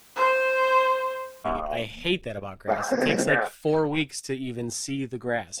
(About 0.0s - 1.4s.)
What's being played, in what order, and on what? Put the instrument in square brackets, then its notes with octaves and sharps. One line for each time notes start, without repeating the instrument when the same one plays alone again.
[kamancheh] C5